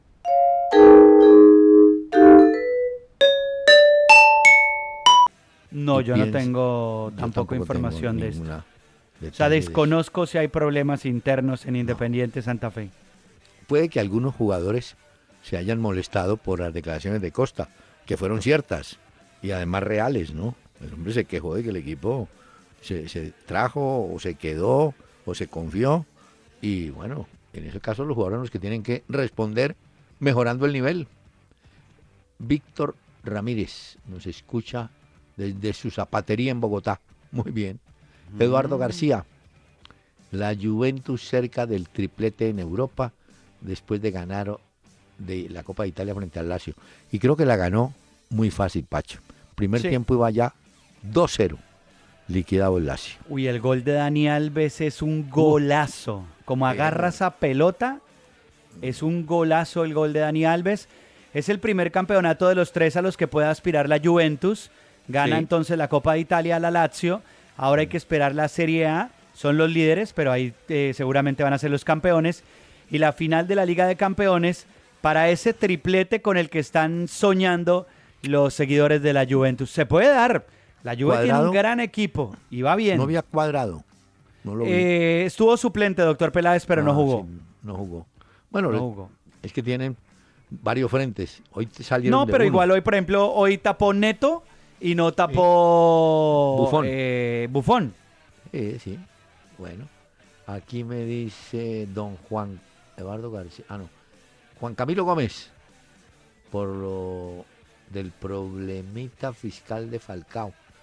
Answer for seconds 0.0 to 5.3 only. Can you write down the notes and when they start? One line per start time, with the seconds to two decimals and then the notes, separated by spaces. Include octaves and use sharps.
0.25 C#5 F5
0.71 D#4 G#4 A#4 B4 G5 A5
1.21 D#4 G#4
2.12 D#4 F#4 G4 A4 F5
2.39 A4 E6
2.54 B4
3.21 C#5
3.68 D5
4.09 A5
4.45 C#7
5.06 B5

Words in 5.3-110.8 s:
No, ¿Tú yo no tengo tampoco tengo información de esto. O sea, de desconozco si hay problemas internos en Independiente Santa Fe. Puede que algunos jugadores se hayan molestado por las declaraciones de Costa, que fueron ciertas y además reales, ¿no? El hombre se quejó de que el equipo se, se trajo o se quedó o se confió y bueno, en ese caso los jugadores son los que tienen que responder mejorando el nivel. Víctor Ramírez nos escucha desde su zapatería en Bogotá. Muy bien. Eduardo García, la Juventus cerca del triplete en Europa después de ganar de la Copa de Italia frente al Lazio. Y creo que la ganó muy fácil, Pacho. Primer Sí. tiempo iba ya 2-0, liquidado el Lazio. Uy, el gol de Dani Alves es un golazo. Como agarra esa pelota, es un golazo el gol de Dani Alves. Es el primer campeonato de los tres a los que puede aspirar la Juventus. Gana Sí. entonces la Copa de Italia a la Lazio. Ahora hay que esperar la Serie A. Son los líderes, pero ahí eh, seguramente van a ser los campeones. Y la final de la Liga de Campeones para ese triplete con el que están soñando los seguidores de la Juventus. Se puede dar. La Juve tiene Cuadrado. un gran equipo y va bien. No había cuadrado. No lo vi. Eh, estuvo suplente, doctor Peláez, pero no Ah, jugó. sí, no jugó. Bueno, No le- jugó. es que tienen varios frentes. Hoy salieron No, de pero uno. igual hoy, por ejemplo, hoy tapó Neto y no tapó Bufón. eh, Bufón. Eh, sí. Bueno, aquí me dice don Juan Eduardo García. Ah, no. Juan Camilo Gómez. Por lo del problemita fiscal de Falcao.